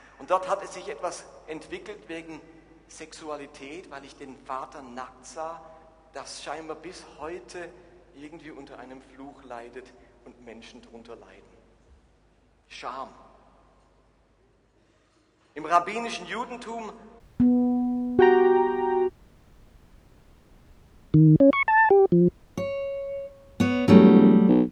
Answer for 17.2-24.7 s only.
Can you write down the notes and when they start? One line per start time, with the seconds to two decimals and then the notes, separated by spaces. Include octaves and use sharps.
17.40 B3
18.19 F#4 G4 G5 A#5
21.14 D#3
21.40 C#4
21.53 C#6
21.68 A5
21.90 G4
22.12 F3
22.57 C#5
23.60 B3 C#5
23.88 E1 F#3 G3 A3
24.49 B1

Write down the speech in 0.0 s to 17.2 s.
und dort hat es sich etwas entwickelt wegen Sexualität, weil ich den Vater nackt sah, das scheinbar bis heute irgendwie unter einem Fluch leidet und Menschen darunter leiden. Scham. Im rabbinischen Judentum